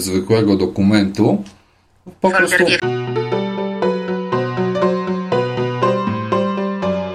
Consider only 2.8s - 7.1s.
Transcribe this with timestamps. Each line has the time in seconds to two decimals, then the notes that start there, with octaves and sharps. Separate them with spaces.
2.82 B2 F#4
3.07 B2
3.16 A4
3.32 G3 A4
3.58 G3
3.82 F#3 B4
4.08 F#3
4.32 B2 C5
4.57 F#3
4.75 D5
4.82 F#3 C5
5.07 F#3
5.32 B2 B4
5.57 B2
5.82 G3 C5
6.07 A2
6.32 G3 C5
6.57 G3
6.82 F#2 D5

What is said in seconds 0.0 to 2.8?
zwykłego dokumentu. Po prostu